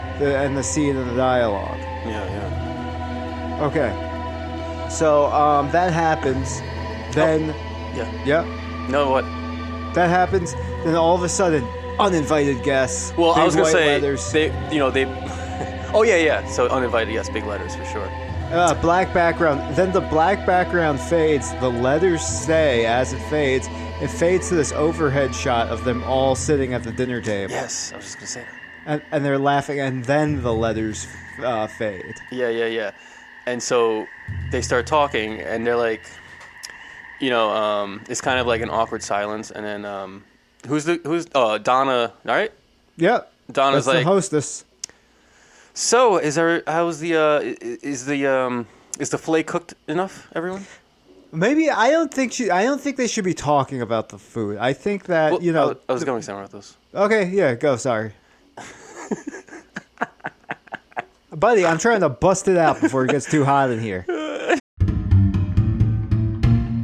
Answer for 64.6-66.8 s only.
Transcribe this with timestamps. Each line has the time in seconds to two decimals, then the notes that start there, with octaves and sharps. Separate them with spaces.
64.80 G2
64.88 G#2
65.11 G2
65.34 F2
65.57 A2
65.80 A2
66.11 A2
66.43 A#2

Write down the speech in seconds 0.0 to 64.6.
the, and the scene and the dialogue. Yeah, yeah. Okay, so um, that happens. Then, Yeah. yeah, No, what? that happens. Then all of a sudden, uninvited guests. Well, I was gonna say letters, they, you know, they. oh yeah, yeah. So uninvited, yes, big letters for sure. uh, black background. Then the black background fades. The letters stay as it fades. It fades to this overhead shot of them all sitting at the dinner table. Yes, I was just gonna say that. and, and they're laughing, and then the letters uh, fade. Yeah, yeah, yeah. And so they start talking, and they're like, you know, um, it's kind of like an awkward silence, and then um, who's the who's uh, Donna? All right, Yep. Donna's That's like, the hostess. so is there? How's the uh, is the um, is the fillet cooked enough? Everyone? Maybe I don't think she. I don't think they should be talking about the food. I think that Well, you I know. was- I was going somewhere with this. okay, yeah, go. Sorry, buddy. I'm trying to bust it out before it gets too hot in here.